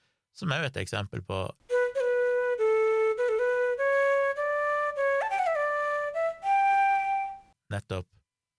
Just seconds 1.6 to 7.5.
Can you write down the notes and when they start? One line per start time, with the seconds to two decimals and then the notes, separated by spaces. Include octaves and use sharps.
1.70 B4
1.95 C#5
2.00 B4
2.58 A4
3.18 B4
3.29 A4
3.39 B4
3.78 C#5
4.37 D5
4.96 C#5
5.22 A5
5.30 G5
5.39 F#5
5.47 E5
5.56 D5
6.14 E5
6.44 G5